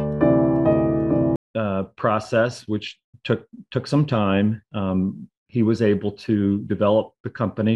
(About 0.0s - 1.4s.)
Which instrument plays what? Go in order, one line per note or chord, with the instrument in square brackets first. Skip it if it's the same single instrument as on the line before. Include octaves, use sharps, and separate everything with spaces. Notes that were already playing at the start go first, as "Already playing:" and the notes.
Already playing: [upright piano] D2 D5
C3 E3 D5
D2 D#5
C3 E3 D5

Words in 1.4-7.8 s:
uh, process, which took took some time, um, he was able to develop the company